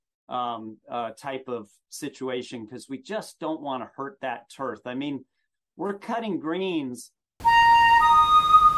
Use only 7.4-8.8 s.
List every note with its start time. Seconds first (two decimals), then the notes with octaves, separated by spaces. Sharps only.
7.45 A#5
8.01 D#6